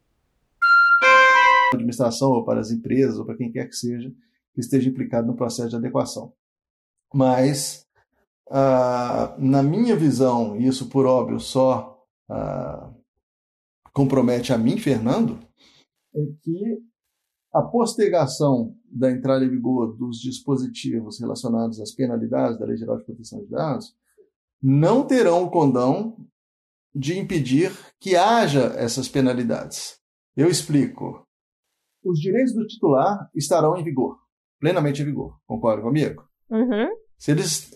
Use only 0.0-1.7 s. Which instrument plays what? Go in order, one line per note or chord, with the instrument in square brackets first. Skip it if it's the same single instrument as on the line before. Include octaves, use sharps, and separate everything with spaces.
[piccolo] F6
[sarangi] C5 [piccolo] D7
[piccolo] B5